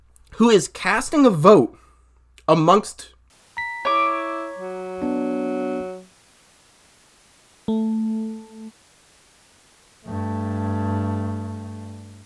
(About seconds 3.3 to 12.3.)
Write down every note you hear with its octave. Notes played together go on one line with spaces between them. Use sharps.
A#5 B6
E4 C#5 D6
F#3
B3 D4
A3
G2 A3